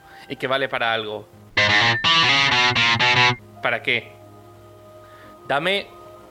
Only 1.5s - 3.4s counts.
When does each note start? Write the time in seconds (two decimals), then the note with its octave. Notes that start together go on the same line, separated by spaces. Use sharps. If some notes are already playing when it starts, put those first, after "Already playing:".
1.58 G#2
1.69 G#2
1.80 A#2
2.05 E3
2.23 B2
2.29 C#3
2.52 B2
2.76 A#2
3.00 B2
3.16 B2